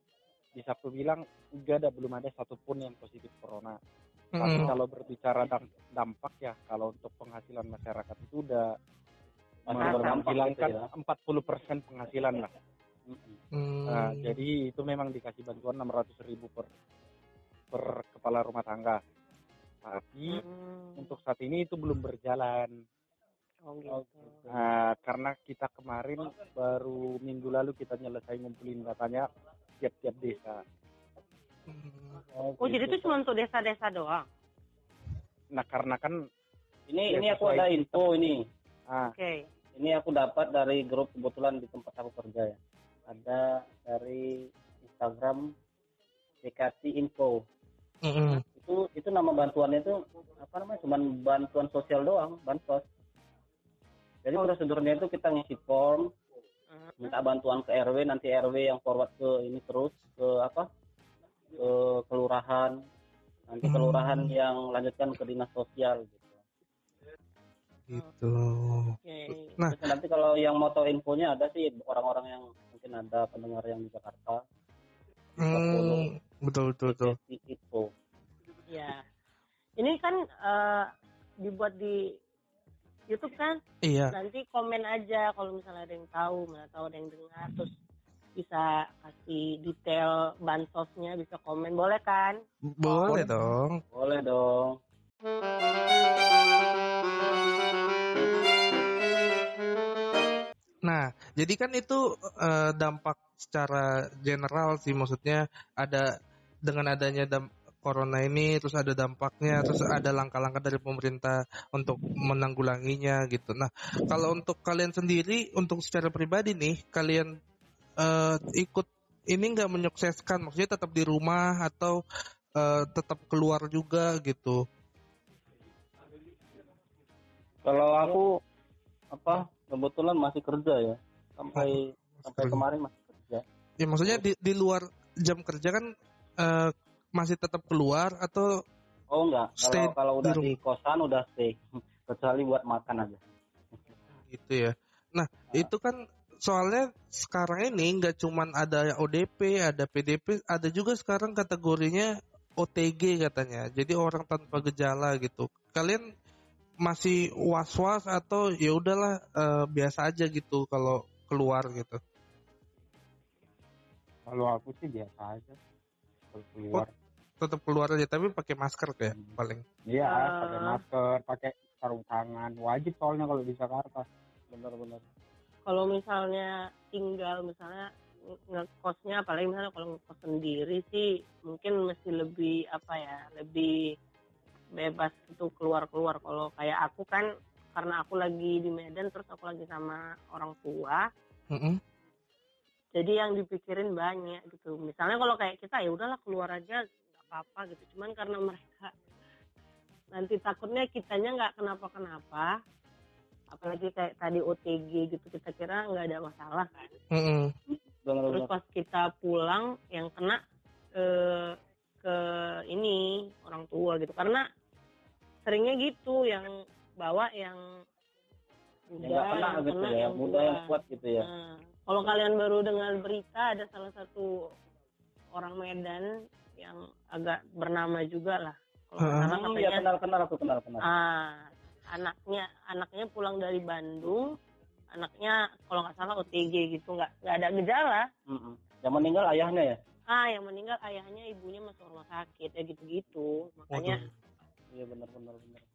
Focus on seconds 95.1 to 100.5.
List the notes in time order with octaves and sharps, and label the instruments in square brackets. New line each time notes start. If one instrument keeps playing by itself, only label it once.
[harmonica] A3
G3
[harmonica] F#3 [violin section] F5
[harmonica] G3
[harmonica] G#3 [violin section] F#5
[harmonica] G3
[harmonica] G3 [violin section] G5
[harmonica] F#3
F#3
G3
G3
F#3
G3
[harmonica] F#3 [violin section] F#5
[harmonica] F#3
G3
F#3
G3
C#3 E3 G#3
F#3
[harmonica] G3 [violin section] F5
[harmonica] C3 E3 G3
[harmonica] G#3 [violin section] E5
[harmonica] G#3
G3
G#3
A3
A3
[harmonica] D#3 G3 A#3 [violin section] D#5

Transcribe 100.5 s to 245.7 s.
Nah, jadi kan itu eh, dampak secara general sih maksudnya ada dengan adanya dam- corona ini terus ada dampaknya terus ada langkah-langkah dari pemerintah untuk menanggulanginya gitu. Nah, kalau untuk kalian sendiri untuk secara pribadi nih kalian eh, ikut ini nggak menyukseskan maksudnya tetap di rumah atau eh, tetap keluar juga gitu. Kalau aku apa kebetulan masih kerja ya sampai sampai kerja. kemarin masih kerja. Ya maksudnya di di luar jam kerja kan eh, masih tetap keluar atau Oh enggak, Stay kalau kalau di udah rumah. di kosan udah stay kecuali buat makan aja. gitu ya. Nah, itu kan soalnya sekarang ini nggak cuman ada ODP, ada PDP, ada juga sekarang kategorinya OTG katanya. Jadi orang tanpa gejala gitu. Kalian masih was-was atau ya udahlah eh, biasa aja gitu kalau keluar gitu. kalau aku sih biasa aja. Kalau keluar, Tetap keluar aja tapi pakai masker kayak paling. iya Ah. pakai masker, pakai sarung tangan, wajib soalnya kalau di Jakarta. Benar-benar. Kalau misalnya tinggal misalnya ngekosnya apalagi misalnya kalau ngekos sendiri sih mungkin mesti lebih apa ya lebih bebas itu keluar-keluar. Kalau kayak aku kan karena aku lagi di Medan terus aku lagi sama orang tua. Mm-mm. jadi yang dipikirin banyak gitu. Misalnya kalau kayak kita ya udahlah keluar aja nggak apa-apa gitu. Cuman karena mereka nanti takutnya kitanya nggak kenapa-kenapa apalagi kayak tadi OTG gitu kita kira nggak ada masalah kan Terus pas kita pulang yang kena eh, ke ini orang tua gitu karena seringnya gitu yang bawa yang Yang nggak kena gitu ya, muda yang kuat gitu ya. Nah, kalau kalian baru dengar berita ada salah satu orang Medan yang agak bernama juga lah. Kalau Hmm, ya katanya kenal kenal aku kenal kenal. ah, anaknya anaknya pulang dari Bandung, anaknya kalau nggak salah OTG gitu nggak nggak ada gejala. Mm-mm. Yang meninggal ayahnya ya. Ah, yang meninggal ayahnya, ibunya masuk rumah sakit ya gitu-gitu. Makanya Iya benar-benar benar.